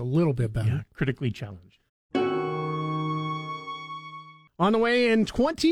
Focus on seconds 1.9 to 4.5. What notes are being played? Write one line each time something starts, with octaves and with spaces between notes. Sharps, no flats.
D#3 C#4 F#4 A4 G5 C#6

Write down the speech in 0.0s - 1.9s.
little bit better. Yeah, critically challenged.